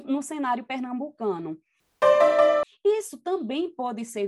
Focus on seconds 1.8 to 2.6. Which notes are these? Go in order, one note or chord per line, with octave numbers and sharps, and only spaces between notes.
C5 D5
D5 E5
D5 E5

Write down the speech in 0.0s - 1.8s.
no cenário pernambucano.